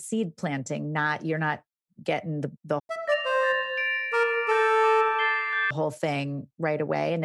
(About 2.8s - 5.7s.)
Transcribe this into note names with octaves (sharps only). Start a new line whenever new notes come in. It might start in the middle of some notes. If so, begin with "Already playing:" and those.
E5
D5 A#6 F7
C5
A6
D7 F7
A#4 D6
A4 G6 A#6 E7
D6
A6 C7 G7
G6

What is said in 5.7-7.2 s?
whole thing right away. And